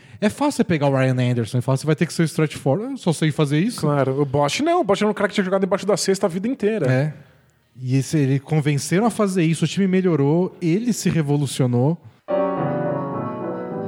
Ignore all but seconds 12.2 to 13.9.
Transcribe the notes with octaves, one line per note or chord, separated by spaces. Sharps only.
F#3 C#4 G4 D5
C#3 E3 B3 D4 F#4
C#3 F#3 C#4
B2 A3 E4
F#3 B3 E4 B4
A2 E3 G3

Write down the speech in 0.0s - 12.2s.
É fácil você pegar o Ryan Anderson e falar, você vai ter que ser o stretch 4. Eu só sei fazer isso. Claro, o Bosch não, o Bosch era um cara que tinha jogado embaixo da cesta a vida inteira. É. E esse, ele convenceram a fazer isso, o time melhorou, ele se revolucionou